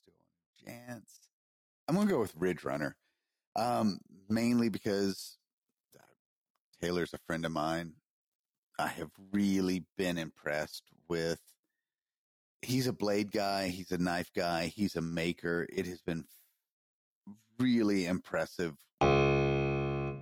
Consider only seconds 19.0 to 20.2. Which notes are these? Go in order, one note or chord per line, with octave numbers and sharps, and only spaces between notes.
C#2